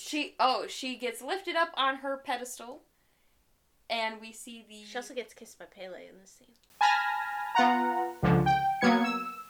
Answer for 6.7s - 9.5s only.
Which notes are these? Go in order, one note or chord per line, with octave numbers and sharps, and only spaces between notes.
G#5 A5 B5 F6 A#6
B3 F4 F#5 A#5
C#2 D3 F3
G5
F#3 A#3 B3 G#6 C#7
E6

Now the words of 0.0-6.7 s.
She oh she gets lifted up on her pedestal, and we see the. She also gets kissed by Pelle in this scene.